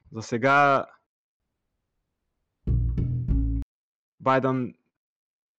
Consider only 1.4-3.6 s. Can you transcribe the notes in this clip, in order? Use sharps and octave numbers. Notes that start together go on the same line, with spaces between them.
A#1 E2
E1
A1 C#4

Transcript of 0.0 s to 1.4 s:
За сега